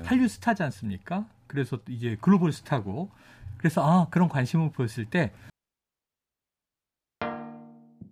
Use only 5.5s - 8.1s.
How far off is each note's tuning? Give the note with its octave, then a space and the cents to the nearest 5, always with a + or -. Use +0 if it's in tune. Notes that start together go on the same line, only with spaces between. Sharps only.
D3 +45 A#3 +0 F4 -35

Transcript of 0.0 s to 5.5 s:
한류 스타지 않습니까? 그래서 이제 글로벌 스타고 그래서 아 그런 관심을 보였을 때